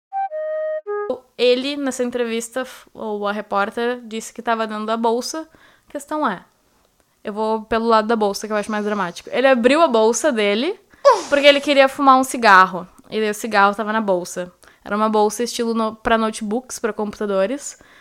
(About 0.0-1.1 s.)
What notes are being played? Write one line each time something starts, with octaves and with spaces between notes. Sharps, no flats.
G5
D#5
G#4